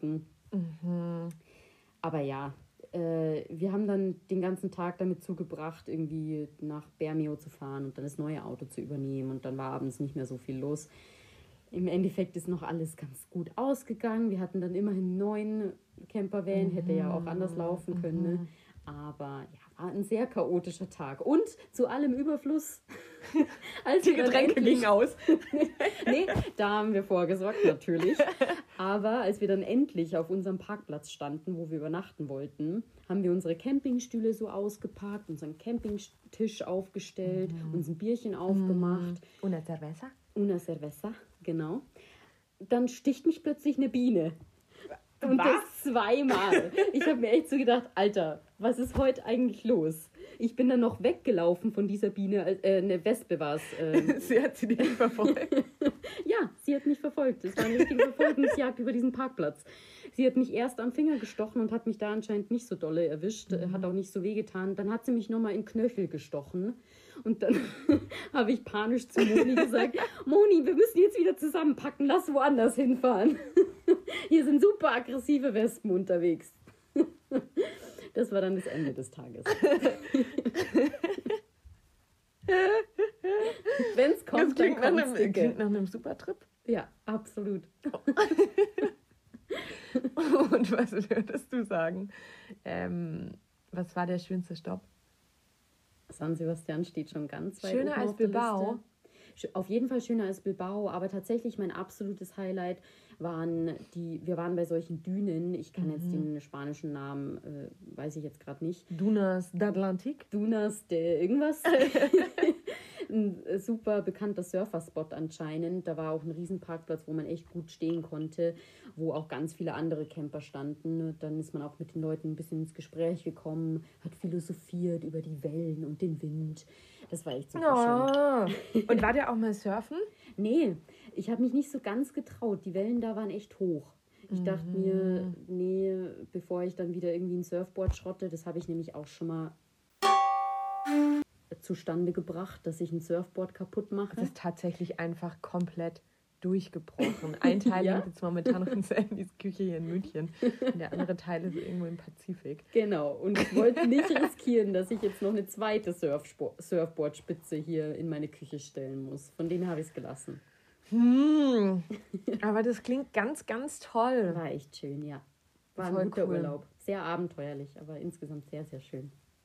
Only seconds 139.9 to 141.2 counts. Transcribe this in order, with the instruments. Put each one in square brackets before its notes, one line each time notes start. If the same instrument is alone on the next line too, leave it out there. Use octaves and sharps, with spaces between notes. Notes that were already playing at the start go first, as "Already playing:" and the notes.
[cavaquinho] G4 C#5
[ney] D4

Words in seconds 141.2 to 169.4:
zustande gebracht, dass ich ein Surfboard kaputt mache. Es ist tatsächlich einfach komplett durchgebrochen. Ein Teil Ja? liegt jetzt momentan noch in Sandys Küche hier in München. Und der andere Teil ist irgendwo im Pazifik. Genau, und ich wollte nicht riskieren, dass ich jetzt noch eine zweite Surfboardspitze hier in meine Küche stellen muss. Von denen habe ich es gelassen. Hm. Aber das klingt ganz, ganz toll. War echt schön, ja. War Voll ein guter cool. Urlaub. Sehr abenteuerlich, aber insgesamt sehr, sehr schön.